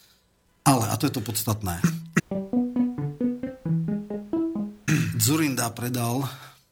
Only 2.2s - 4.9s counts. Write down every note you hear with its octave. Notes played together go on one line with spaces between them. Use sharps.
G3
B3
B3
D3
B3
C4
E3
G#3
G#3
E4
G#3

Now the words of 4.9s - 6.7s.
Zurinda predal